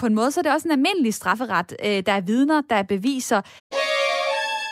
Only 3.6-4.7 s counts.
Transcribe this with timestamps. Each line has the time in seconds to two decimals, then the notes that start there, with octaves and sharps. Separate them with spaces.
3.74 C#5 D#5 F5 C#6 D6
4.31 A5 G#6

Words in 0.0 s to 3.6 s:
På en måde så er det også en almindelig strafferet. Øh, der er vidner, der er beviser.